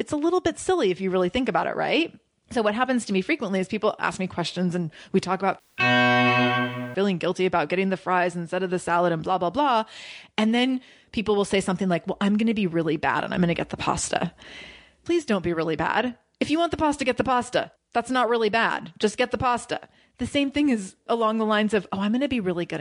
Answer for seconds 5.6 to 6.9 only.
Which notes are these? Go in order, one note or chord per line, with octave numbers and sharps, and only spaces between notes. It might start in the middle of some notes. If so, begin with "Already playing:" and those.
B2 F#4 G6